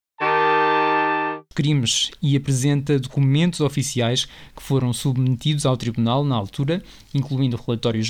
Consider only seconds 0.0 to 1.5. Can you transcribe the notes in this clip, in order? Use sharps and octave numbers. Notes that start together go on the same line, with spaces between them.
D#3 G4 A5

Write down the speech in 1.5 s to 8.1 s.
crimes e apresenta documentos oficiais que foram submetidos ao tribunal na altura, incluindo relatórios